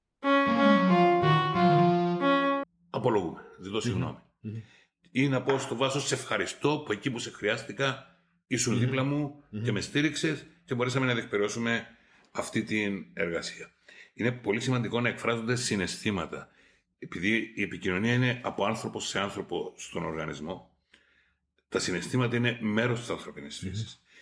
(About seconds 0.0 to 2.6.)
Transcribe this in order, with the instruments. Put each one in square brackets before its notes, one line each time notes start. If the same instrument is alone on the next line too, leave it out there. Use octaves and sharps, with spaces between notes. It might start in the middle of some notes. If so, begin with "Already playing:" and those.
[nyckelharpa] C#4
[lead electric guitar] A#3
[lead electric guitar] G#3 [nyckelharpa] C#4
[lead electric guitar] F#3
[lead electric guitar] F3 [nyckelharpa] F4
[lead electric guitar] D#3 [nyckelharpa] F#4
[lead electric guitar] F#3 [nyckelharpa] F4
[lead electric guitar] F3
D#3
F3
[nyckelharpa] C#4